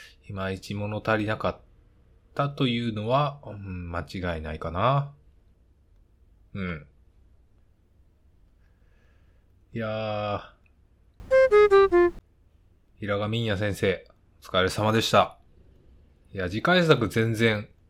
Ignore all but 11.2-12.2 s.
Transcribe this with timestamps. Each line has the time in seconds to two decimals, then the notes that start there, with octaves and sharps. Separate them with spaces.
11.31 C5
11.51 G#4
11.71 G4
11.92 F4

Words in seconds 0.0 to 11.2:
いまいち物足りなかったというのは、うん、間違いないかな。うん。いやー、